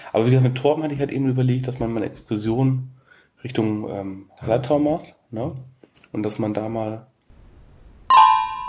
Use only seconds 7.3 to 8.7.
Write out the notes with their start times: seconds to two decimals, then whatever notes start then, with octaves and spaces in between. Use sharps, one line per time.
8.10 C6
8.14 B5
8.17 A5